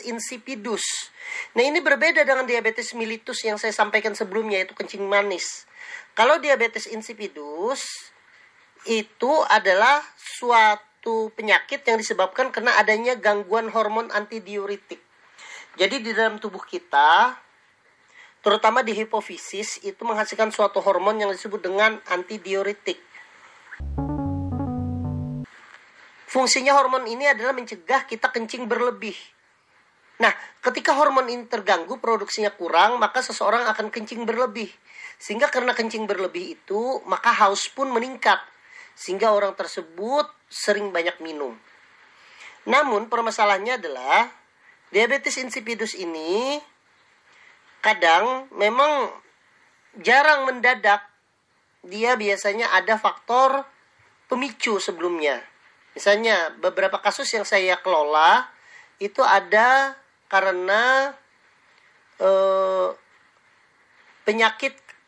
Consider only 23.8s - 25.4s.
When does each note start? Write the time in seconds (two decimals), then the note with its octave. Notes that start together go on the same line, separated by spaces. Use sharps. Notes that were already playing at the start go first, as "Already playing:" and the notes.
Already playing: C#2
23.98 D3 C#4
24.09 D4
24.18 C#4
24.25 F#2
24.51 D3 B3
24.59 C#4
24.67 B3
24.78 F#2
25.04 D3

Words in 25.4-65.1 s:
Fungsinya hormon ini adalah mencegah kita kencing berlebih. Nah, ketika hormon ini terganggu, produksinya kurang, maka seseorang akan kencing berlebih. Sehingga karena kencing berlebih itu, maka haus pun meningkat. Sehingga orang tersebut sering banyak minum. Namun permasalahannya adalah diabetes insipidus ini kadang memang jarang mendadak. Dia biasanya ada faktor pemicu sebelumnya. Misalnya beberapa kasus yang saya kelola itu ada karena eh, penyakit